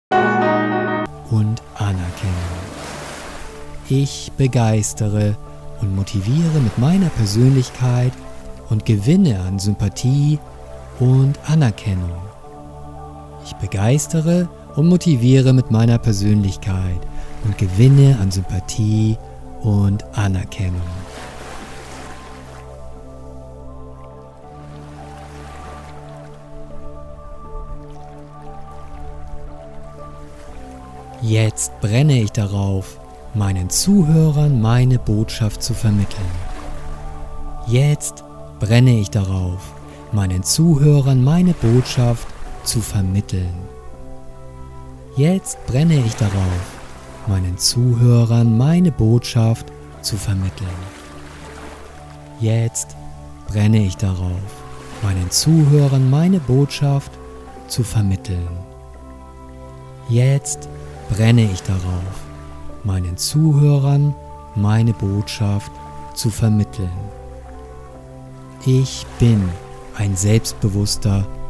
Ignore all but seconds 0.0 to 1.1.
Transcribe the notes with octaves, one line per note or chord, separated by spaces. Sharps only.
A#2 G#3 F#4
D#4
F#4
D#4